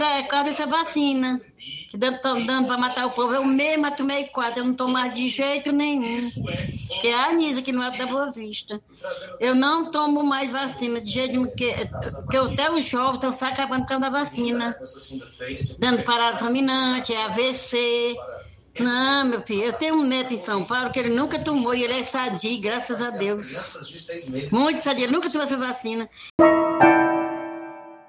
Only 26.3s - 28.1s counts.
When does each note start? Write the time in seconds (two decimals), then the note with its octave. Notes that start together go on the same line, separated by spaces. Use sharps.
26.39 E4 D#5 E5 A#5 C#6
26.80 E4 D5 F#5 G5 A5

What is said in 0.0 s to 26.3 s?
da- por causa dessa vacina. Que dando, tão dando para matar o povo. Eu mesma tomei quatro, eu não tomo mais de jeito nenhum. Que é a Anisa, que não é da Boa Vista. Eu não tomo mais vacina de jeito nenhum, porque, porque até os jovens estão se acabando por causa da vacina. Dando parada fulminante, é AVC. Não, meu filho, eu tenho um neto em São Paulo que ele nunca tomou e ele é sadio, graças a Deus. Muito sadio, ele nunca tomou essa vacina.